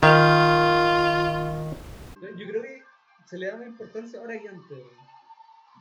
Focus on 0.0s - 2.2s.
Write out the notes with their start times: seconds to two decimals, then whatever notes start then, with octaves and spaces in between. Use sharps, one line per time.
0.03 D#3 F4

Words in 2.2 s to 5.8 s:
Yo creo que se le da más importancia ahora que antes. weón.